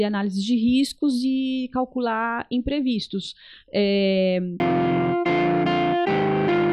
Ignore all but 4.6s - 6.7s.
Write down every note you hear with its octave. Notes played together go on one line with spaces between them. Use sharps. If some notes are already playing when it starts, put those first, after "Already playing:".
Already playing: F2 C3 D#3 F4
F2 D3 F4
F4
G#2 D#3 G4
F4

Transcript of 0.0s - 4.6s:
análise de riscos e calcular imprevistos. É,